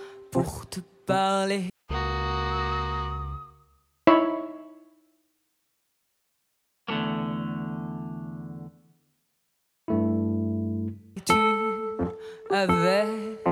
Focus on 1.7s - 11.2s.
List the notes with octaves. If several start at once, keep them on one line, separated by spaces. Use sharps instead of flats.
C#2 A#3 F#4 D#6
D#4 E4 C#5 E5 B5
E2 D3 F3 A3 A#3
G2 A3 E4